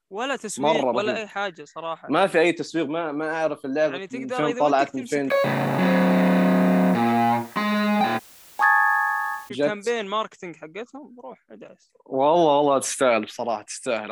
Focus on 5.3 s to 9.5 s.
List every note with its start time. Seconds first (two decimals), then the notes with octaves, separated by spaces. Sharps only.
5.32 C#5
5.44 A2 C#3
5.79 F#3 C4
6.95 A#2
7.57 G#3 C6
8.01 A#2 G5
8.59 G#5 A5 C#6 D#6 G#6 A6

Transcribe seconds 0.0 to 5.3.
ولا تسويق مرة ولا. أي حاجة صراحة. ما في أي تسويق ما ما أعرف اللعبة يعني تقدر فين إذا طلعت من فين